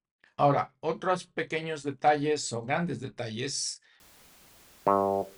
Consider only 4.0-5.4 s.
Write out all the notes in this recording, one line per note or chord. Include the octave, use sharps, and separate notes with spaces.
G2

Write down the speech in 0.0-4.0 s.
Ahora, otros pequeños detalles o grandes detalles